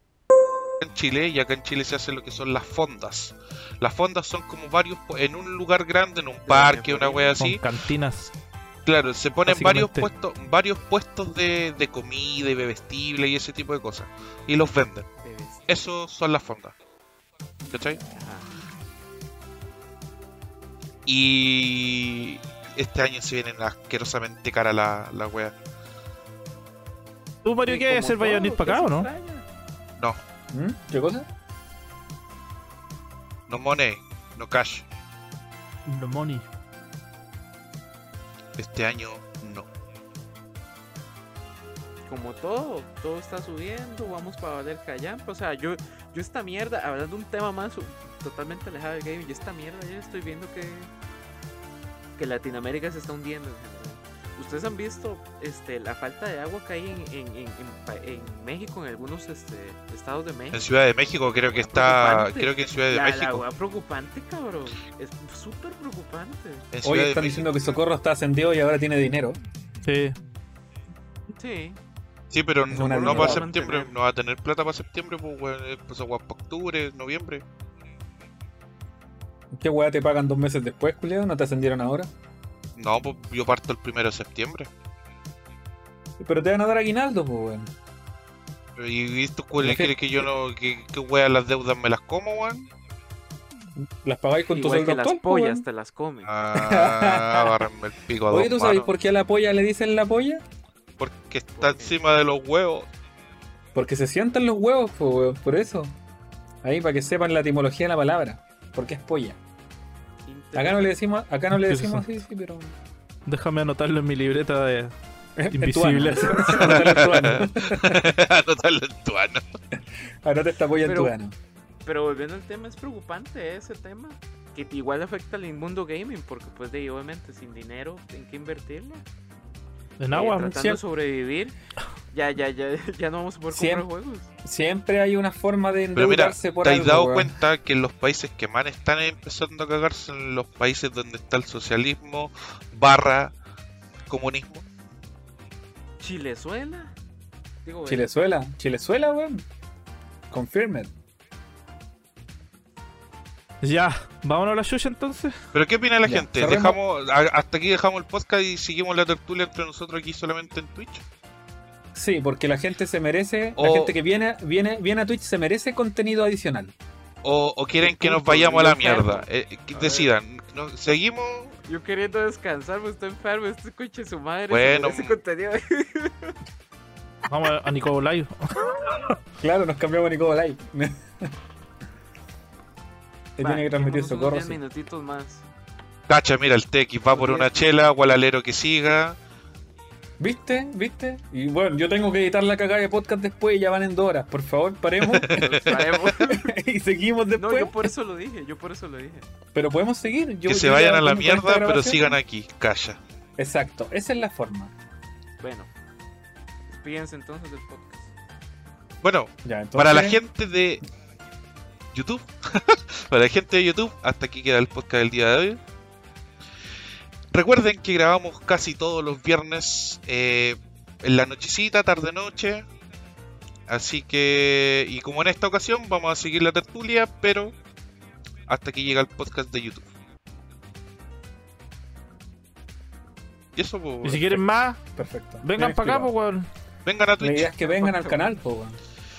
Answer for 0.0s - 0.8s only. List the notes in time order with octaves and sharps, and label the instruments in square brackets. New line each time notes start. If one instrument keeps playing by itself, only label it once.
[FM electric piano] C5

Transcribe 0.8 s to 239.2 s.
en Chile y acá en Chile se hace lo que son las fondas. Las fondas son como varios, en un lugar grande, en un parque, una wea así. Con cantinas. Claro, se ponen varios puestos, varios puestos de, de comida y bebestible y ese tipo de cosas. Y los venden. Bebés. Eso son las fondas. ¿Cachai? Ajá. Y este año se vienen asquerosamente cara la, la wea. ¿Tú, Mario, qué hacer? ¿Vaya a venir todo, para acá o no? No, ¿Mm? ¿Qué cosa? no money, no cash. No money. Este año. Como todo, todo está subiendo, vamos para valer callampa. O sea, yo, yo esta mierda, hablando de un tema más totalmente alejado del gaming, yo esta mierda ya estoy viendo que, que Latinoamérica se está hundiendo. en general. Ustedes han visto este, la falta de agua que hay en, en, en, en pa- en México, en algunos este, estados de México. En Ciudad de México creo que está, creo que en Ciudad de la, la México. agua preocupante, cabrón. Es súper preocupante. Hoy están México. diciendo que Socorro está ascendido y ahora tiene dinero. Sí. Sí. Sí, pero no, para Va a septiembre, mantener. no va a tener plata para septiembre, pues weón, eh, pues agua para octubre, noviembre. ¿Qué weá te pagan dos meses después, Julio? ¿No te ascendieron ahora? No, pues yo parto el primero de septiembre. Pero te van a dar aguinaldo, pues, weón. ¿Y fe- crees que yo no, que, que weón las deudas me las como, weón? Las pagáis con tu sueldo que las pollas te las comen. Ah, el pico a Oye, dos ¿tú sabes por qué a la polla le dicen la polla? Porque está encima de los huevos. Porque se sientan los huevos, weón. Por eso. Ahí, para que sepan la etimología de la palabra. Porque es polla. Acá no le decimos, acá no le decimos así, sí, pero. Déjame anotarlo en mi libreta de En invisible. tu ano. Anótalo en tu ano. Anotarlo en tu ano. Anota esta polla en Pero- tu ano. Pero volviendo al tema, es preocupante ese tema. Que igual afecta al mundo gaming, porque pues de ahí, obviamente sin dinero, ¿en qué invertirlo? En Eh, agua. tratando de siempre- sobrevivir. Ya, ya, ya, ya no vamos a poder Siempre- comprar juegos. Siempre hay una forma de Pero mira, endeudarse por ¿te has algo, dado weón. cuenta que en los países que más están empezando a cagarse son los países donde está el socialismo barra comunismo? Chilezuela. Digo, eh, Chilezuela, Chilezuela, weón. Confirmed. Ya, vámonos a la chucha entonces. ¿Pero qué opina la Ya, gente? cerremos. ¿Dejamos, a- ¿Hasta aquí dejamos el podcast y seguimos la tertulia entre nosotros aquí solamente en Twitch? Sí, porque la gente se merece, la gente que viene, viene, viene a Twitch se merece contenido adicional. ¿O, o quieren que nos vayamos a la mierda? Eh, que A decidan. ¿No- ¿Seguimos? Yo queriendo descansar, me estoy enfermo. Este coche su madre. Bueno, ese contenido. Vamos a, a Nico Live. Claro, nos cambiamos a Nico Live. que tiene que transmitir socorro. socorro. 10 sí. minutitos más. Cacha, mira, el TX va por una chela, Gualalero que siga. ¿Viste? ¿Viste? Y bueno, yo tengo que editar la cagada de podcast después y ya van en dos horas. Por favor, paremos y seguimos No, después. yo por eso lo dije. Yo por eso lo dije. Pero podemos seguir. Yo- que se yo vayan ya a la mierda, pero sigan aquí. Calla. Exacto, esa es la forma. Bueno, despídense entonces del podcast. Bueno, Ya, entonces, para la gente de YouTube, para la gente de YouTube, hasta aquí queda el podcast del día de hoy. Recuerden que grabamos casi todos los viernes eh, en la nochecita, tarde-noche. Así que, y como en esta ocasión, vamos a seguir la tertulia, pero hasta aquí llega el podcast de YouTube. Y eso, pues, Y si quieren más, Perfecto. vengan para acá, pues, weón. vengan a La Twitch. idea es que vengan al canal, po, weón.